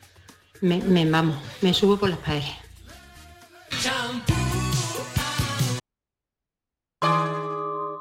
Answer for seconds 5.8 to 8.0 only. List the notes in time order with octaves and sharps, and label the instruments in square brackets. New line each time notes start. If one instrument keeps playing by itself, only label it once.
[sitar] D#3 G#4 D5 [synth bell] C6 D6 D#6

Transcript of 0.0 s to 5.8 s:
Me, me, vamos, me subo por las paredes.